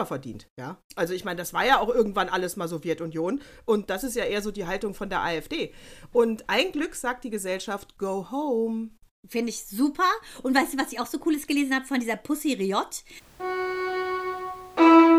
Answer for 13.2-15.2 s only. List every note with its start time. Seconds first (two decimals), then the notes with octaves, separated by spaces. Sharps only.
13.41 F#4
14.77 E4